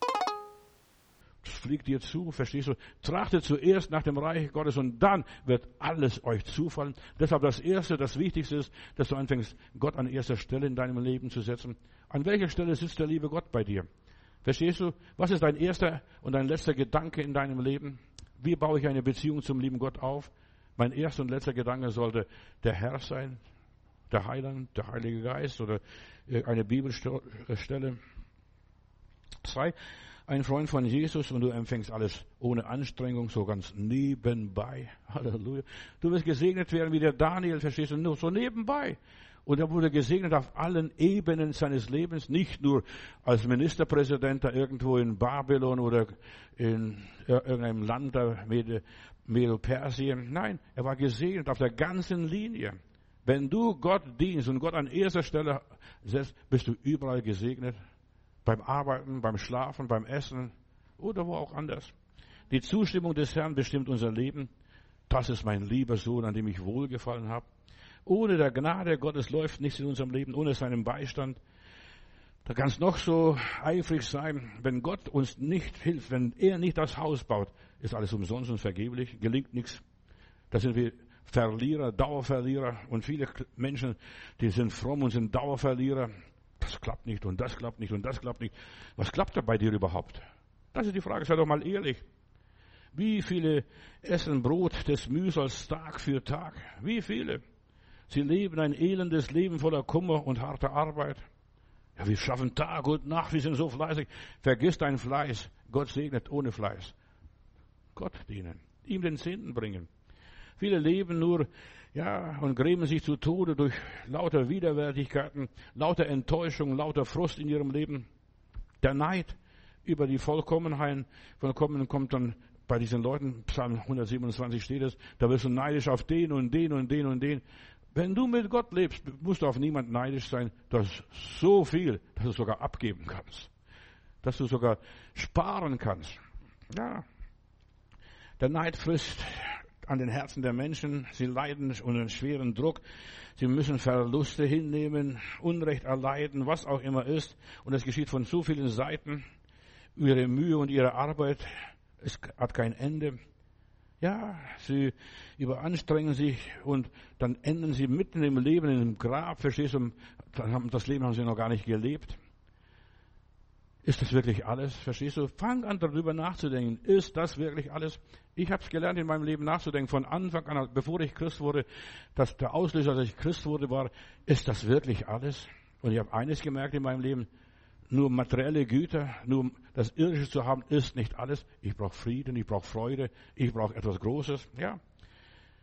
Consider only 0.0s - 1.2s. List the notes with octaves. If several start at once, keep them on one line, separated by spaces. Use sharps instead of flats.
B4
C5
G#4
F#5
G#4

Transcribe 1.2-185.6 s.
Das fliegt dir zu, verstehst du? Trachtet zuerst nach dem Reich Gottes und dann wird alles euch zufallen. Deshalb das Erste, das Wichtigste ist, dass du anfängst, Gott an erster Stelle in deinem Leben zu setzen. An welcher Stelle sitzt der liebe Gott bei dir? Verstehst du? Was ist dein erster und dein letzter Gedanke in deinem Leben? Wie baue ich eine Beziehung zum lieben Gott auf? Mein erster und letzter Gedanke sollte der Herr sein, der Heiland, der Heilige Geist oder eine Bibelstelle. Zwei, ein Freund von Jesus und du empfängst alles ohne Anstrengung, so ganz nebenbei. Halleluja. Du wirst gesegnet werden wie der Daniel, verstehst du, nur so nebenbei. Und er wurde gesegnet auf allen Ebenen seines Lebens, nicht nur als Ministerpräsident da irgendwo in Babylon oder in irgendeinem Land da, Medo-Persien. Nein, er war gesegnet auf der ganzen Linie. Wenn du Gott dienst und Gott an erster Stelle setzt, bist du überall gesegnet beim Arbeiten, beim Schlafen, beim Essen oder wo auch anders. Die Zustimmung des Herrn bestimmt unser Leben. Das ist mein lieber Sohn, an dem ich wohlgefallen habe. Ohne der Gnade Gottes läuft nichts in unserem Leben, ohne seinen Beistand. Da kann es noch so eifrig sein, wenn Gott uns nicht hilft, wenn er nicht das Haus baut, ist alles umsonst und vergeblich, gelingt nichts. Da sind wir Verlierer, Dauerverlierer und viele Menschen, die sind fromm und sind Dauerverlierer das klappt nicht und das klappt nicht und das klappt nicht. Was klappt da bei dir überhaupt? Das ist die Frage, sei doch mal ehrlich. Wie viele essen Brot des Mühsals Tag für Tag? Wie viele? Sie leben ein elendes Leben voller Kummer und harter Arbeit. Ja, wir schaffen Tag und Nacht, wir sind so fleißig. Vergiss dein Fleiß. Gott segnet ohne Fleiß. Gott dienen. Ihm den Zehnten bringen. Viele leben nur, ja, und grämen sich zu Tode durch lauter Widerwärtigkeiten, lauter Enttäuschung, lauter Frust in ihrem Leben. Der Neid über die Vollkommenheit, Vollkommen kommt dann bei diesen Leuten, Psalm 127 steht es, da wirst du neidisch auf den und den und den und den. Wenn du mit Gott lebst, musst du auf niemand neidisch sein. Das ist so viel, dass du sogar abgeben kannst. Dass du sogar sparen kannst. Ja. Der Neid frisst an den Herzen der Menschen. Sie leiden unter schweren Druck. Sie müssen Verluste hinnehmen, Unrecht erleiden, was auch immer ist. Und es geschieht von so vielen Seiten. Ihre Mühe und ihre Arbeit, es hat kein Ende. Ja, sie überanstrengen sich und dann enden sie mitten im Leben in einem Grab, verstehst du? Das Leben haben sie noch gar nicht gelebt. Ist das wirklich alles? Verstehst du? Fang an darüber nachzudenken. Ist das wirklich alles? Ich habe es gelernt, in meinem Leben nachzudenken. Von Anfang an, bevor ich Christ wurde, dass der Auslöser, dass ich Christ wurde, war, ist das wirklich alles? Und ich habe eines gemerkt in meinem Leben, nur materielle Güter, nur das Irdische zu haben, ist nicht alles. Ich brauche Frieden, ich brauche Freude, ich brauche etwas Großes. Ja.